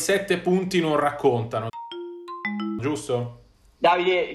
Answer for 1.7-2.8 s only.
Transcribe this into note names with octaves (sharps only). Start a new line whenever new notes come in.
A#5
F4
C6
G#3
E4